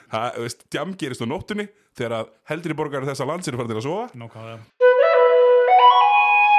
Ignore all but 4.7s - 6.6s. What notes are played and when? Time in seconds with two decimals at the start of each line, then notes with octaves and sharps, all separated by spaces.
4.80 B4
4.98 C#5
5.02 E5
5.13 B4
5.68 F#5
5.79 B5
5.90 C#6
6.00 G#5